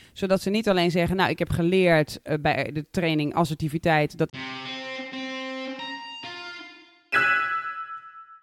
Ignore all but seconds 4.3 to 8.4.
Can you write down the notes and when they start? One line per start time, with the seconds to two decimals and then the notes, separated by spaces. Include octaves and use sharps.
4.34 C3
4.65 C4
5.13 C4
5.79 A#5
6.24 F4
7.12 E6 F#6 G#6 B6 D#7 E7